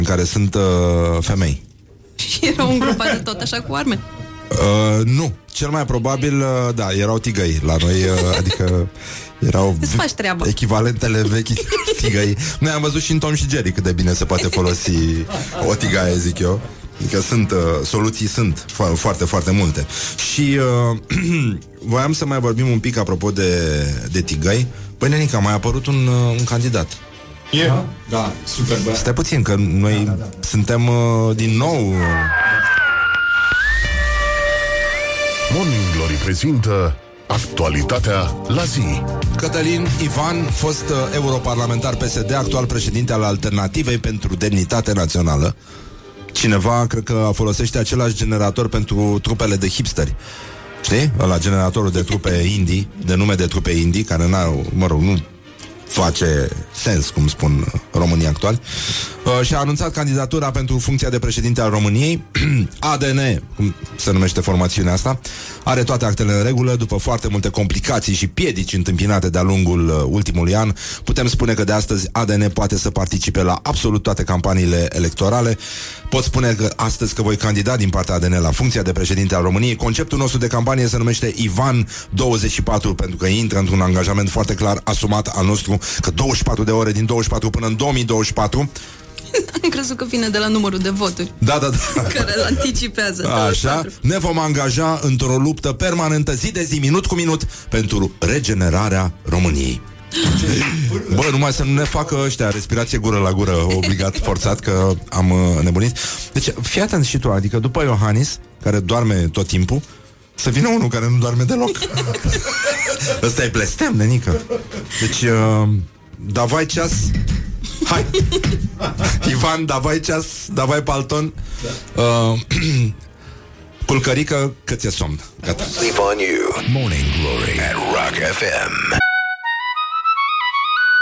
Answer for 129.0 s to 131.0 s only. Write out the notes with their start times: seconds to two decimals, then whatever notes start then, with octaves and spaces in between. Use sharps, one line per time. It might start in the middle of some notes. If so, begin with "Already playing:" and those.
Already playing: F#5
129.44 A#5
129.60 B5
129.76 D#6
129.92 E6
130.04 E6
130.16 C#6
130.29 D#6
130.41 B5
130.53 C#6
130.64 D#6
130.77 F#6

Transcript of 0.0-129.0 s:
care sunt uh, femei. Și erau îngrupate tot așa cu arme. Uh, nu. Cel mai probabil, uh, da, erau tigăi la noi, uh, adică erau Îți faci treaba. echivalentele vechi tigăi. Noi am văzut și în Tom și Jerry cât de bine se poate folosi o tigaie, zic eu. Adică sunt, uh, soluții sunt fo- foarte, foarte multe. Și uh, voiam să mai vorbim un pic apropo de, de tigăi. Păi, Nenica, a mai apărut un, uh, un candidat. E. Da, super, bă. Stai puțin, că noi da, da, da. suntem uh, din nou... Uh, Morning Glory prezintă actualitatea la zi. Cătălin Ivan, fost uh, europarlamentar PSD, actual președinte al Alternativei pentru Demnitate Națională. Cineva, cred că folosește același generator pentru trupele de hipsteri. Știi? Ăla generatorul de trupe indie, de nume de trupe indie, care n-au, mă rog, nu face sens, cum spun uh, românii actuali, uh, și a anunțat candidatura pentru funcția de președinte al României. ADN, cum se numește formațiunea asta, are toate actele în regulă, după foarte multe complicații și piedici întâmpinate de-a lungul uh, ultimului an. Putem spune că de astăzi ADN poate să participe la absolut toate campaniile electorale. Pot spune că astăzi că voi candida din partea ADN la funcția de președinte al României. Conceptul nostru de campanie se numește Ivan 24 pentru că intră într-un angajament foarte clar asumat al nostru că 24 de ore din 24 până în 2024 Am crezut că vine de la numărul de voturi da, da, da. care îl anticipează. Așa, ne vom angaja într-o luptă permanentă zi de zi, minut cu minut, pentru regenerarea României. Bă, numai să nu ne facă ăștia respirație gură la gură, obligat, forțat, că am uh, nebunit. Deci, fii atent și tu, adică după Iohannis, care doarme tot timpul, să vină unul care nu doarme deloc. Ăsta e blestem, nenică. Deci, uh, davai ceas, hai. Ivan, davai ceas, davai palton. Uh, culcărică, că ți-e somn. Gata. Sleep on you. Morning Glory at Rock FM.